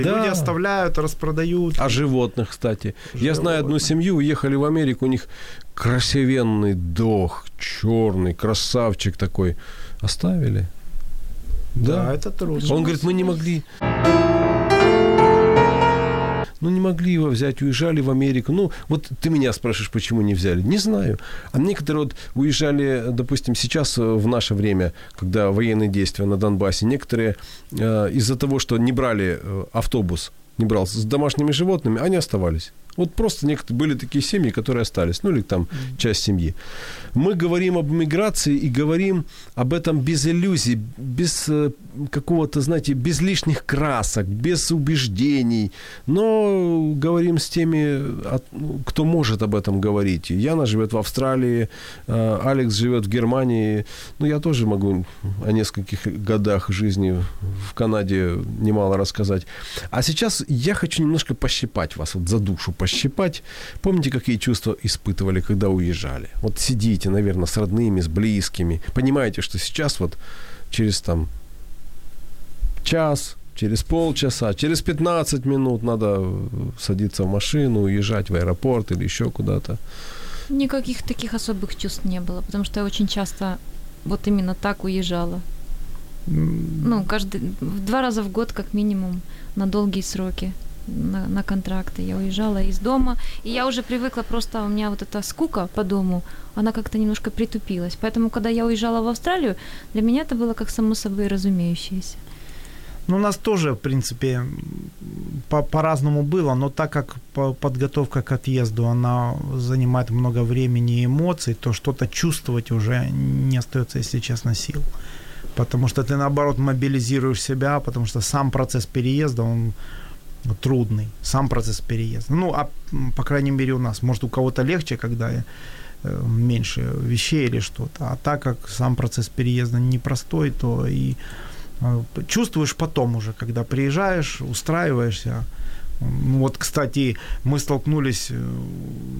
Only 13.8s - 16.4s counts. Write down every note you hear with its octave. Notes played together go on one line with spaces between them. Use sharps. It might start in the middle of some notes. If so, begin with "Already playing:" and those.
Already playing: E1 A#1 G3
F3 E4
E1
G4
A3 F4
F1 A4
C2 A#4
A#4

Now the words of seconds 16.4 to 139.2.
ну не могли его взять, уезжали в Америку. Ну, вот ты меня спрашиваешь, почему не взяли? Не знаю. А некоторые вот уезжали, допустим, сейчас э, в наше время, когда военные действия на Донбассе, некоторые э, из-за того, что не брали э, автобус, не брал с домашними животными, они оставались. Вот просто некоторые были такие семьи, которые остались, ну или там часть семьи. Мы говорим об миграции и говорим об этом без иллюзий, без э, какого-то, знаете, без лишних красок, без убеждений, но говорим с теми, ну, кто может об этом говорить. Яна живет в Австралии, э, Алекс живет в Германии, ну я тоже могу о нескольких годах жизни в Канаде немало рассказать. А сейчас я хочу немножко пощипать вас, вот за душу пощипать. Помните, какие чувства испытывали, когда уезжали? Вот сидите, наверное, с родными, с близкими. Понимаете, что сейчас вот через там час, через полчаса, через 15 минут надо э, садиться в машину, уезжать в аэропорт или еще куда-то. Никаких таких особых чувств не было, потому что я очень часто вот именно так уезжала. Ну, каждый, в два раза в год как минимум на долгие сроки, на, на контракты. Я уезжала из дома, и я уже привыкла просто, у меня вот эта скука по дому, она как-то немножко притупилась. Поэтому, когда я уезжала в Австралию, для меня это было как само собой разумеющееся. Ну, у нас тоже, в принципе, по- по-разному было, но так как по- подготовка к отъезду, она занимает много времени и эмоций, то что-то чувствовать уже не остается, если честно, сил. Потому что ты, наоборот, мобилизируешь себя, потому что сам процесс переезда, он трудный, сам процесс переезда. Ну, а по крайней мере у нас, может, у кого-то легче, когда э, меньше вещей или что-то, а так как сам процесс переезда непростой, то и э, чувствуешь потом уже, когда приезжаешь, устраиваешься. Ну, Вот, кстати, мы столкнулись э,